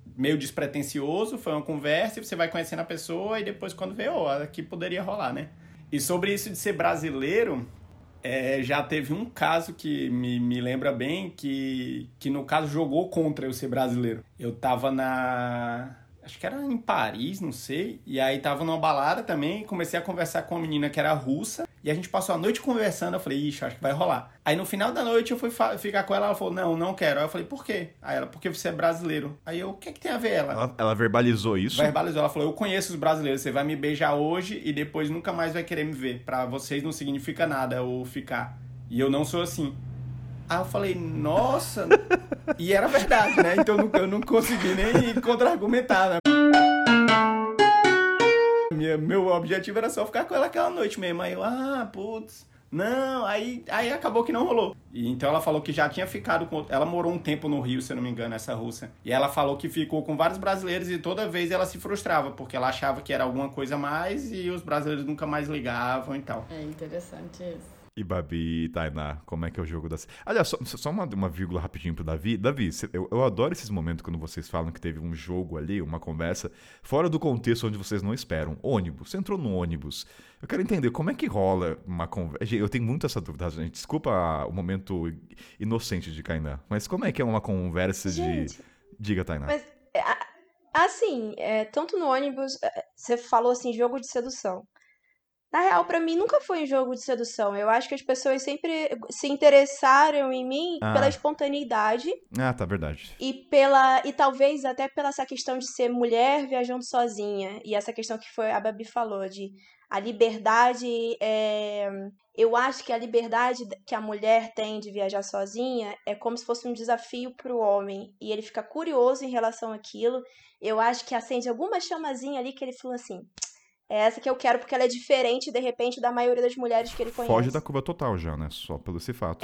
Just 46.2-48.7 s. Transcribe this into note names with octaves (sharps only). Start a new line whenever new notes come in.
D4
F#5
A#3
A3
G#4
F#4
A#4